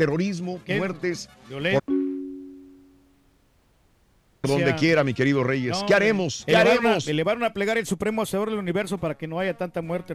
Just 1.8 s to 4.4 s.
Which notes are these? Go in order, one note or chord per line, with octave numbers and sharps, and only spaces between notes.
C#4 F#4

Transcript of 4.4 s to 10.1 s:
por donde quiera, mi querido Reyes. No, ¿Qué haremos? ¿Qué elevaron a- haremos? elevaron a plegar el supremo hacedor del universo para que no haya tanta muerte.